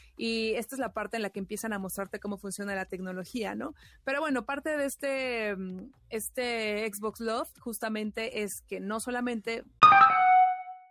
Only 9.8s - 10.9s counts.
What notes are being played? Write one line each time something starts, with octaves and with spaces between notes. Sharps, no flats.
D#6
G5
E6
F#5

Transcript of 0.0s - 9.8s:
Y esta es la parte en la que empiezan a mostrarte cómo funciona la tecnología, ¿no? Pero bueno, parte de este, mm, este Xbox Loft justamente es que no solamente